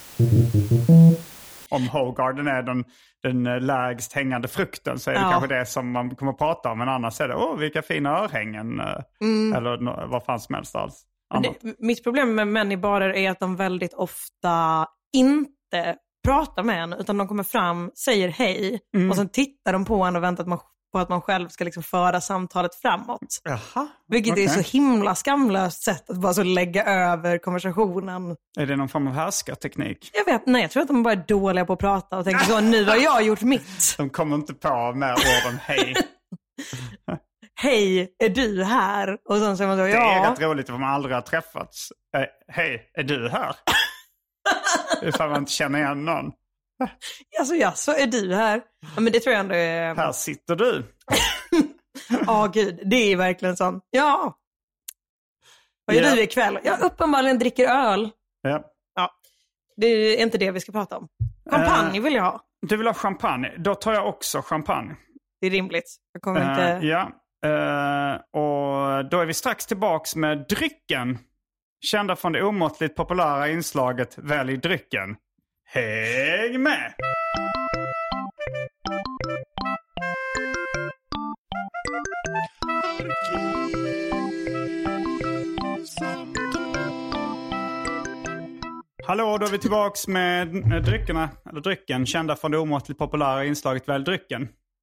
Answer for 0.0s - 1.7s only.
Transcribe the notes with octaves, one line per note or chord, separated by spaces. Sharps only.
A#2
G#2
A#2
G#2
A#2
E3